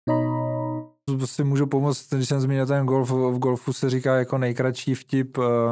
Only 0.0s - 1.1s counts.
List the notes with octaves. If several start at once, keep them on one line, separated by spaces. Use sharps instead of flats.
B2 D#4 C#5 D#5 A#5 B5